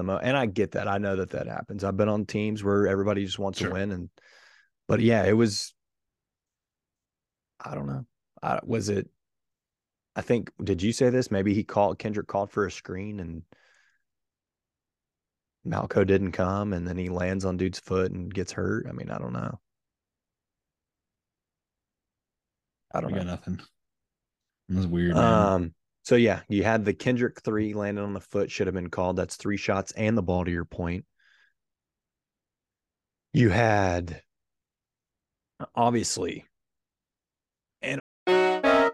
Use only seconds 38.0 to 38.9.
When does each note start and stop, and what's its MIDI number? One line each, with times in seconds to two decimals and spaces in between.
38.28 38.55 54
38.28 38.55 63
38.28 38.55 66
38.64 38.81 60
38.64 38.81 61
38.64 38.87 70
38.64 38.87 75
38.64 38.87 76